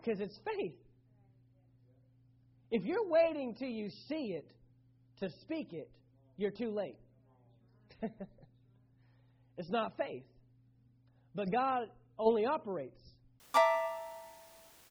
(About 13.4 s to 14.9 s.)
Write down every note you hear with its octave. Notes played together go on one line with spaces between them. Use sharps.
E5 A5 A#5 D6